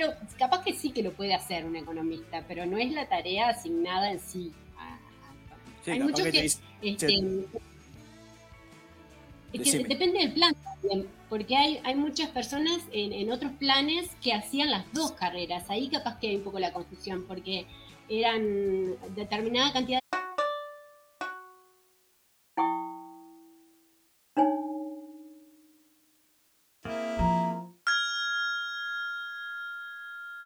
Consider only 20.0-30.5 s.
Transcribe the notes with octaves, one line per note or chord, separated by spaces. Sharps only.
F#4
D5
F#4
E4 G5 C#6 D#6
D4 D#4 C#5 G#5
A#3 C4 E4 G#4 A#4
F3 A#5
F6 G#6